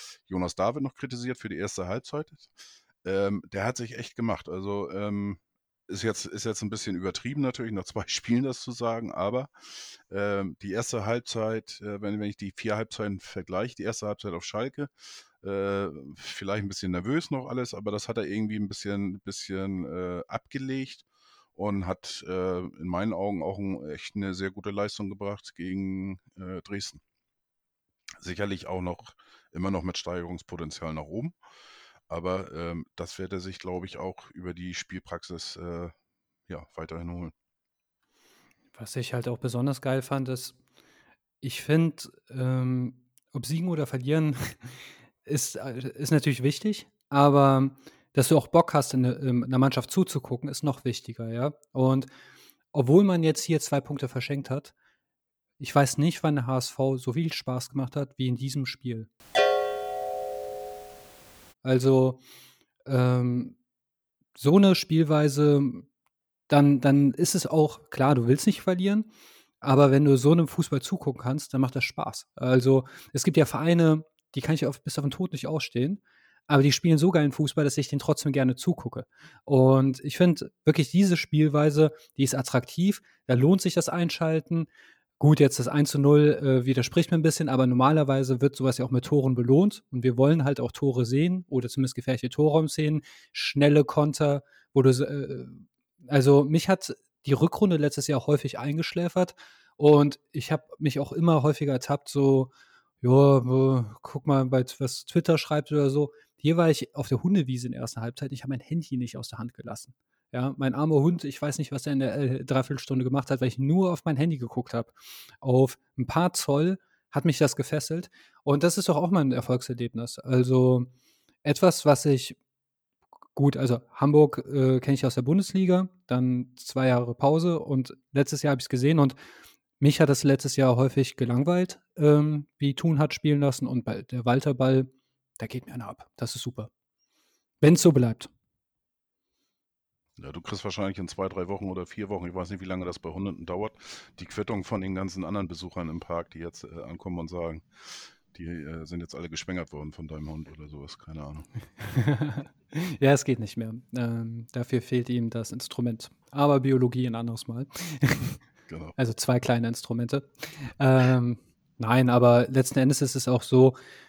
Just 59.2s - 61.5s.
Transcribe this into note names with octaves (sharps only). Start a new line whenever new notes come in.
G#4 C5 D5 E5 F#5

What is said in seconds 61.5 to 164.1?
Also ähm, so eine Spielweise, dann, dann ist es auch klar, du willst nicht verlieren, aber wenn du so einem Fußball zugucken kannst, dann macht das Spaß. Also es gibt ja Vereine, die kann ich auf, bis auf den Tod nicht ausstehen aber die spielen so geilen Fußball, dass ich den trotzdem gerne zugucke. Und ich finde wirklich diese Spielweise, die ist attraktiv, da lohnt sich das Einschalten. Gut, jetzt das 1 zu 0 äh, widerspricht mir ein bisschen, aber normalerweise wird sowas ja auch mit Toren belohnt und wir wollen halt auch Tore sehen oder zumindest gefährliche Torraumszenen, schnelle Konter, wo du, äh, also mich hat die Rückrunde letztes Jahr häufig eingeschläfert und ich habe mich auch immer häufiger ertappt, so, ja, guck mal, was Twitter schreibt oder so. Hier war ich auf der Hundewiese in der ersten Halbzeit. Ich habe mein Handy nicht aus der Hand gelassen. Ja, mein armer Hund, ich weiß nicht, was er in der äh, Dreiviertelstunde gemacht hat, weil ich nur auf mein Handy geguckt habe. Auf ein paar Zoll hat mich das gefesselt. Und das ist doch auch mal ein Erfolgserlebnis. Also etwas, was ich gut, also Hamburg äh, kenne ich aus der Bundesliga, dann zwei Jahre Pause und letztes Jahr habe ich es gesehen und mich hat das letztes Jahr häufig gelangweilt, ähm, wie Thun hat spielen lassen und bei der Walter Ball da geht mir einer ab. Das ist super. Wenn es so bleibt. Ja, du kriegst wahrscheinlich in zwei, drei Wochen oder vier Wochen, ich weiß nicht, wie lange das bei Hunderten dauert, die Quittung von den ganzen anderen Besuchern im Park, die jetzt äh, ankommen und sagen, Die äh, sind jetzt alle geschwängert worden von deinem Hund oder sowas, keine Ahnung. ja, es geht nicht mehr. Ähm, dafür fehlt ihm das Instrument. Aber Biologie ein anderes Mal. genau. Also zwei kleine Instrumente. Ähm, nein, aber letzten Endes ist es auch so,